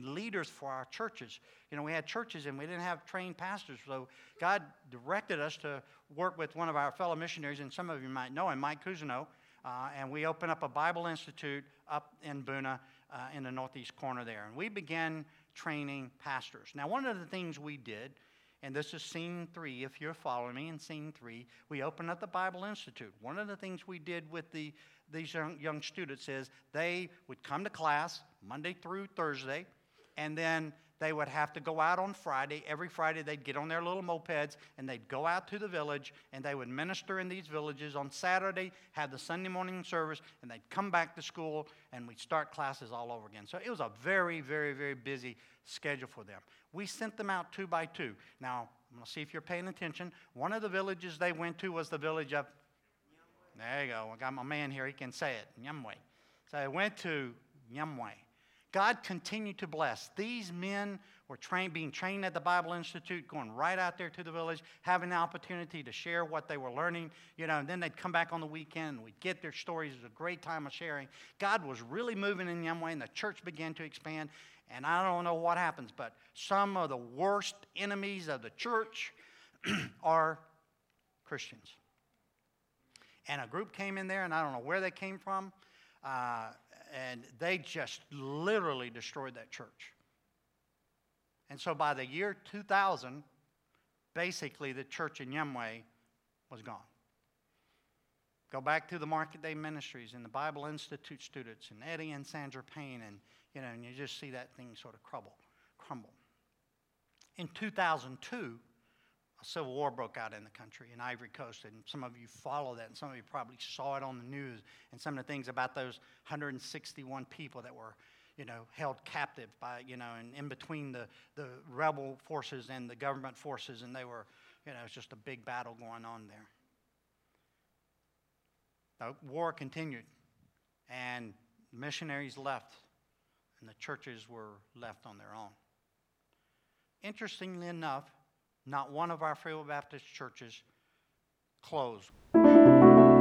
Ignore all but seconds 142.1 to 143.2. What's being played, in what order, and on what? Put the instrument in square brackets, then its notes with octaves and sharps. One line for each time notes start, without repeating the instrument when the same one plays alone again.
[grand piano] A3 E4
D4
A3 E4
C3 E4
A3 F#4
A3 E5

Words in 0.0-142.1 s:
leaders for our churches. You know, we had churches and we didn't have trained pastors. So God directed us to work with one of our fellow missionaries, and some of you might know him, Mike Cousineau. Uh, and we opened up a Bible Institute up in Bouna uh, in the northeast corner there. And we began training pastors. Now, one of the things we did, and this is scene three, if you're following me in scene three, we opened up the Bible Institute. One of the things we did with the, these young, young students is they would come to class Monday through Thursday, and then they would have to go out on Friday. Every Friday, they'd get on their little mopeds and they'd go out to the village and they would minister in these villages. On Saturday, have the Sunday morning service, and they'd come back to school and we'd start classes all over again. So it was a very, very, very busy schedule for them. We sent them out two by two. Now, I'm going to see if you're paying attention. One of the villages they went to was the village of. There you go. I got my man here. He can say it. Yumway. So I went to Yumway. God continued to bless. These men were trained, being trained at the Bible Institute, going right out there to the village, having the opportunity to share what they were learning, you know, and then they'd come back on the weekend and we'd get their stories. It was a great time of sharing. God was really moving in Yumway, and the church began to expand. And I don't know what happens, but some of the worst enemies of the church are Christians. And a group came in there, and I don't know where they came from. Uh, and they just literally destroyed that church. And so by the year 2000, basically the church in Yumway was gone. Go back to the Market Day Ministries and the Bible Institute students and Eddie and Sandra Payne, and you know, and you just see that thing sort of crumble, crumble. In 2002, a civil war broke out in the country in Ivory Coast, and some of you follow that, and some of you probably saw it on the news, and some of the things about those 161 people that were, you know, held captive by, you know, and in between the, the rebel forces and the government forces, and they were, you know, it was just a big battle going on there. The war continued, and missionaries left, and the churches were left on their own. Interestingly enough, not one of our Free Baptist churches closed.